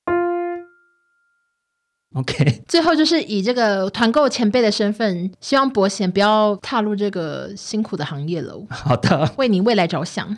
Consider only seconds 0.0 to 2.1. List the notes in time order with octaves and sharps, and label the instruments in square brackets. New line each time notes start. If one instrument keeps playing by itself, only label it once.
[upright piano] F4